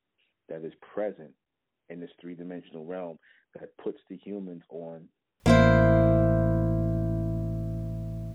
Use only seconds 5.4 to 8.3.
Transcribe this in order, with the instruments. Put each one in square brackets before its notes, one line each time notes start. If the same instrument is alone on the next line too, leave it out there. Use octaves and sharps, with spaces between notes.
[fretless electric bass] A1 [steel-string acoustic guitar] A#3 E4 C5